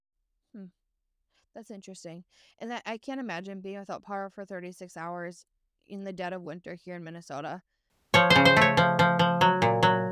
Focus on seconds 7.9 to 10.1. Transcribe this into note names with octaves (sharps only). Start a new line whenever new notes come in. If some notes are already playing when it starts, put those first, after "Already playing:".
F3 C#5
C5
C#3
C5
A3 C#5
F3
F3
F3
F#3
A#2
F#3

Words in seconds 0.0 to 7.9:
That's interesting. And that I can't imagine being without power for 36 hours in the dead of winter here in Minnesota